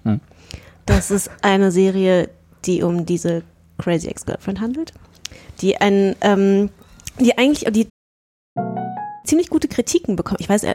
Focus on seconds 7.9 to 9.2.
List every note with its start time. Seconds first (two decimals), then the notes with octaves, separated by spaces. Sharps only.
8.56 B2 F#3 A3 F5
8.77 F#5
8.97 G#5